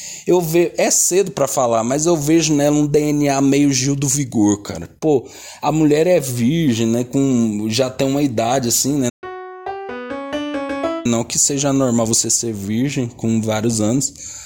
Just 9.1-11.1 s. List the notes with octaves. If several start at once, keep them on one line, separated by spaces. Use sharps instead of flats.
F#4
G4
B3
C#4
D4
C#4
C#4
E4